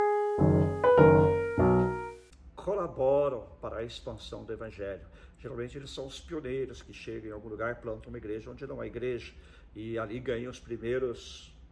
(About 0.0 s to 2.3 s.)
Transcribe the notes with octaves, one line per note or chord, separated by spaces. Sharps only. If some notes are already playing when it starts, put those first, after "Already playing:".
Already playing: G#4
F#1 F#2 D#3
B4
F#1 F#2 D#3 A#4
B1 B2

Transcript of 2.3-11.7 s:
colaboram para a expansão do Evangelho. Geralmente eles são os pioneiros que chegam em algum lugar, plantam uma igreja onde não há igreja e ali ganham os primeiros